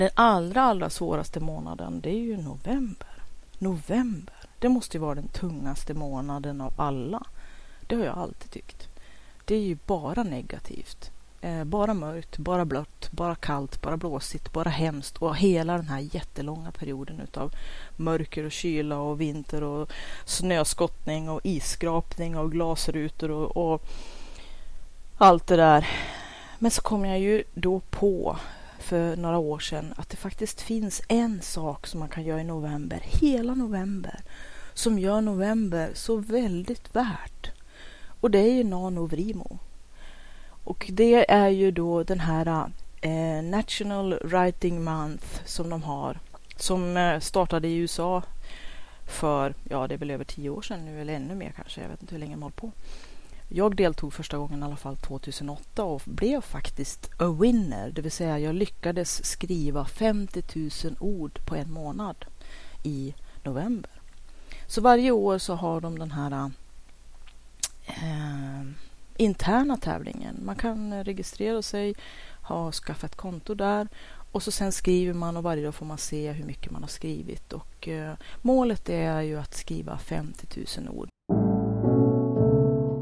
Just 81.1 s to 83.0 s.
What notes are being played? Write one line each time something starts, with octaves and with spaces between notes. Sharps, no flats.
A1 A2 G3
B2 A3 C#4 F#4
C#2 B2 A3